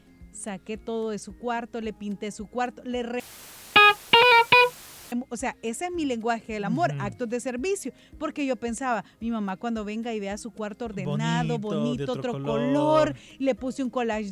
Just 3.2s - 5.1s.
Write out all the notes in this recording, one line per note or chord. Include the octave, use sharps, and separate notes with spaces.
G#4
A#4
B4
A#4
B4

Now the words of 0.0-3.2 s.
saqué todo de su cuarto, le pinté su cuarto, le